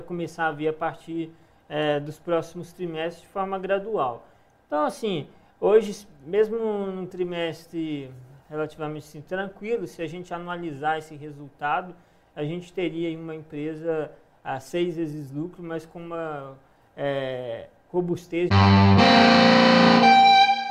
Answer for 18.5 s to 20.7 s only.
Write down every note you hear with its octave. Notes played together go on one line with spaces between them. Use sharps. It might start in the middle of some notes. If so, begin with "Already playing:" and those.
G2
A#3 C4
G5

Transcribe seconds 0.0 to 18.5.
começar a ver a partir é, dos próximos trimestres de forma gradual. Então, assim, hoje, mesmo num trimestre relativamente assim, tranquilo, se a gente analisar esse resultado, a gente teria uma empresa a seis vezes lucro, mas com uma é, robustez